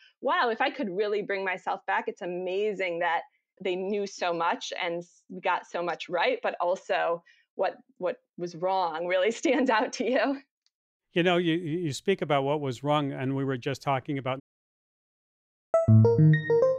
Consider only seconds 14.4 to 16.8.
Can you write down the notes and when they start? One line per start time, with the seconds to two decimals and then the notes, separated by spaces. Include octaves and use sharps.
15.74 E5
15.88 A2
16.05 A#4
16.18 D#3
16.33 A#6
16.50 A#4
16.62 C5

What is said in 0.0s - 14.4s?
wow, if I could really bring myself back, it's amazing that they knew so much and got so much right, but also what what was wrong really stands out to you. You know, you, you speak about what was wrong, and we were just talking about